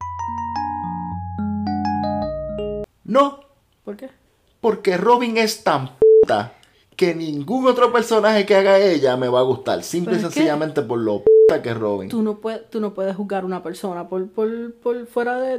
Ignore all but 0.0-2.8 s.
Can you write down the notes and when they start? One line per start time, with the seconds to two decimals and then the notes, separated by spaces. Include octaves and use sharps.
0.01 F2 B5
0.19 A#5
0.28 A#3
0.38 A#5
0.56 D4 G#5
0.84 F3
1.12 F#2
1.39 G#3
1.66 D4 F#5
1.85 G#5
1.94 D3
2.04 D#5
2.22 A#1 D#5
2.49 G#3
2.59 G#4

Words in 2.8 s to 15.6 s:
No, ¿Por qué? porque Robin es tan puta que ningún otro personaje que haga ella me va a gustar. Simple y sencillamente por lo puta que es Robin. Tú no, puedes, tú no puedes juzgar a una persona por, por, por fuera de-